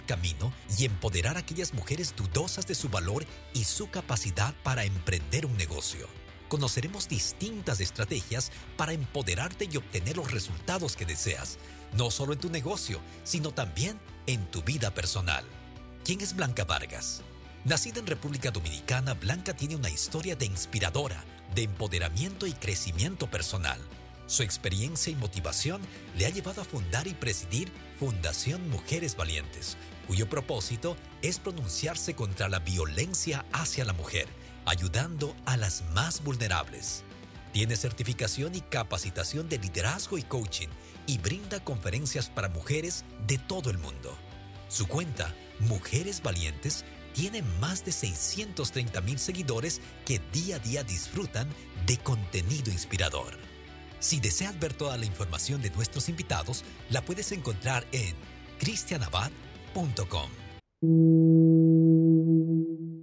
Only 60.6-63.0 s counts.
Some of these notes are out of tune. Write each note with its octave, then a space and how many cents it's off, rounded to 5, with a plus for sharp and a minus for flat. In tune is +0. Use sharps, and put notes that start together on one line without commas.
E3 -25